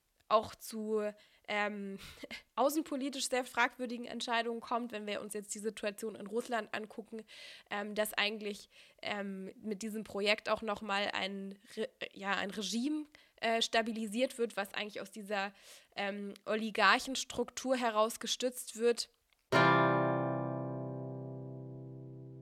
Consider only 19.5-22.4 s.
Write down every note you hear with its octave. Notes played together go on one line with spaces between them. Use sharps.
C3 E3 G3 F4 D5 G#5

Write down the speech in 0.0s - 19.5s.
auch zu ähm, außenpolitisch sehr fragwürdigen Entscheidungen kommt, wenn wir uns jetzt die Situation in Russland angucken, ähm, dass eigentlich ähm, mit diesem Projekt auch nochmal ein, Re ja, ein Regime äh, stabilisiert wird, was eigentlich aus dieser ähm, Oligarchenstruktur heraus gestützt wird